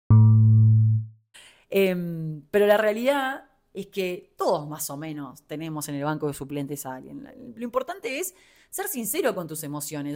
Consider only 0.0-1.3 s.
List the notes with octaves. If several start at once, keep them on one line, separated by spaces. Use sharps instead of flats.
A2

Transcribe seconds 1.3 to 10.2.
Em, pero la realidad es que todos más o menos tenemos en el banco de suplentes a alguien. Lo importante es ser sincero con tus emociones.